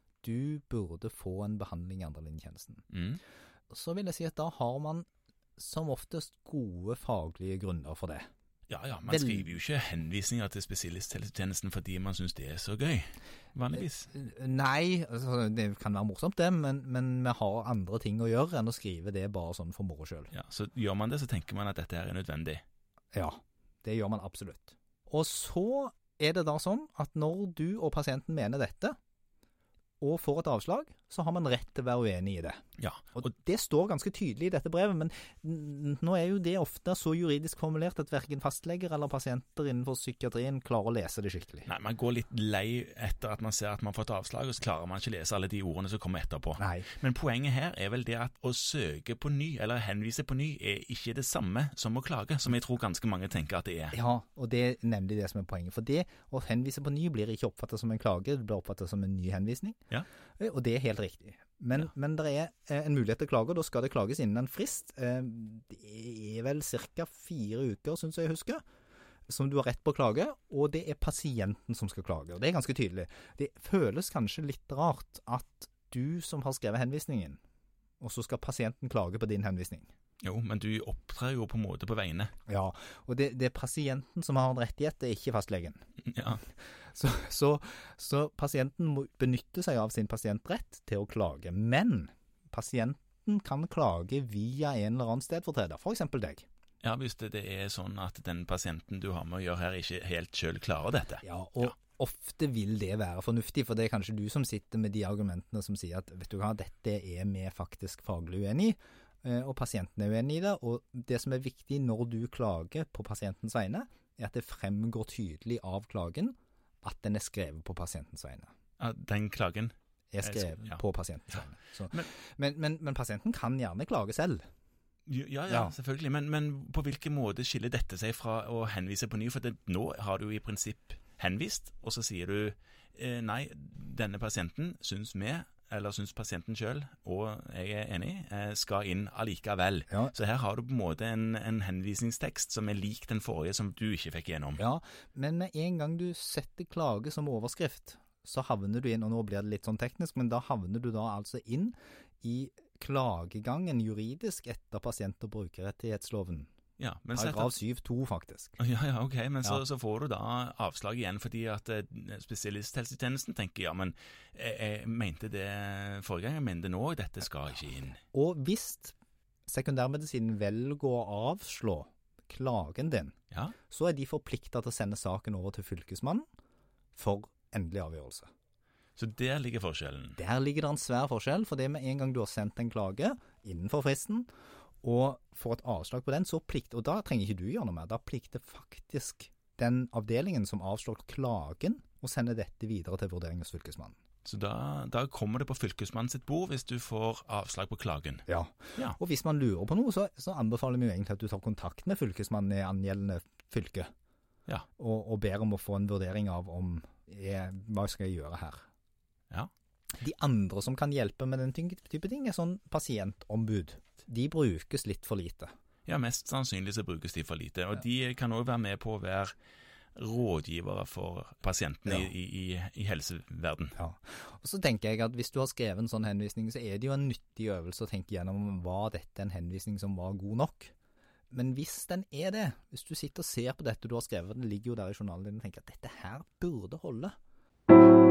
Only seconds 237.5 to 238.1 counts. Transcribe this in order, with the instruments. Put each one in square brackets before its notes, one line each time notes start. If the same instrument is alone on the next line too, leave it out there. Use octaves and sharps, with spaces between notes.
[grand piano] A2 F#3 C4 E4